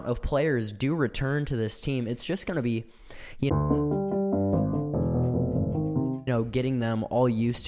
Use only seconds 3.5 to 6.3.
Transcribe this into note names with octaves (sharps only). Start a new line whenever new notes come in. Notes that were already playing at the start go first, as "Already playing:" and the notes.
D2
D3
G3
G3
G2
G#1
D3
E1
B2
F1
G#1
D#3
C3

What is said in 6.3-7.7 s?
know, getting them all used